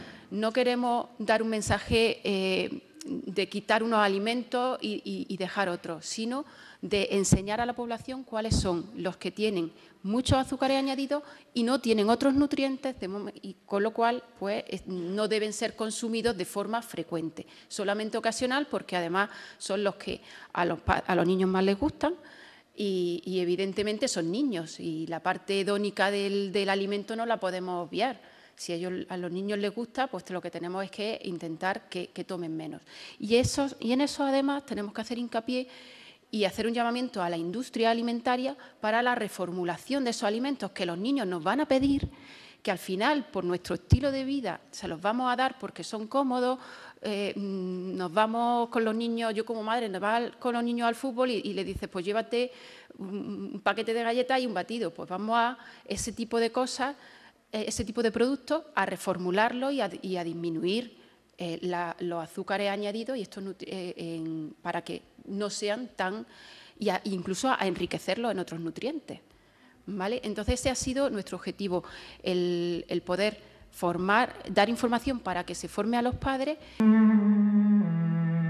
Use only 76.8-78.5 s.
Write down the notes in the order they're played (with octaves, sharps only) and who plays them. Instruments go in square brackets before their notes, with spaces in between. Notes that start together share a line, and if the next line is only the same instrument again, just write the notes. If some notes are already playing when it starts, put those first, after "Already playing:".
Already playing: [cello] A3
G#3
E3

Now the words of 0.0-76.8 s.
No queremos dar un mensaje eh, de quitar unos alimentos y dejar otros, sino de enseñar a la población cuáles son los que tienen muchos azúcares añadidos y no tienen otros nutrientes, y con lo cual pues, no deben ser consumidos de forma frecuente, solamente ocasional, porque además son los que a los, a los niños más les gustan. Y, evidentemente son niños y la parte hedónica del, alimento no la podemos obviar. Si a, ellos, a los niños les gusta, pues lo que tenemos es que intentar que, tomen menos. Y, y en eso además tenemos que hacer hincapié y hacer un llamamiento a la industria alimentaria para la reformulación de esos alimentos que los niños nos van a pedir, que al final, por nuestro estilo de vida, se los vamos a dar porque son cómodos, eh, mm, nos vamos con los niños, yo como madre, nos va con los niños al fútbol y, le dices, pues llévate un paquete de galletas y un batido. Pues vamos a ese tipo de cosas, ese tipo de productos, a reformularlo y a disminuir eh, los azúcares añadidos y esto eh, para que no sean tan, y incluso a enriquecerlos en otros nutrientes. ¿vale? Entonces ese ha sido nuestro objetivo, el poder formar, dar información para que se forme a los padres